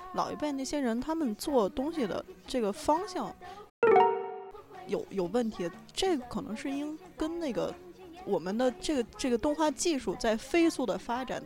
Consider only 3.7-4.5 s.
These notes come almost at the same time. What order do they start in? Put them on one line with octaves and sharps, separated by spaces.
A#4 A4 G4 F#5 A#5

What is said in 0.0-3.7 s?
老一辈那些人他们做东西的这个方向